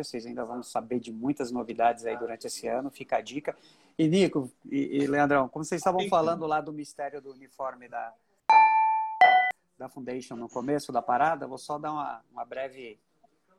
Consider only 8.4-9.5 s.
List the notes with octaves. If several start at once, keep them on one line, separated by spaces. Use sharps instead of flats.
A5
F#5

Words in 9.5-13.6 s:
da Foundation no começo da parada, vou só dar uma, uma breve